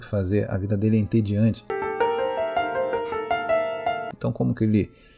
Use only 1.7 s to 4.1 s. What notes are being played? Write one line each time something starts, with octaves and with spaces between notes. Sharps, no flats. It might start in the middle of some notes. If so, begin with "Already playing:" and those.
Already playing: G4 A4
A4
A#4
C5
E5
F5
C5
A#4
A4
F5
E5
F5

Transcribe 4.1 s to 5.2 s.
Então, como que ele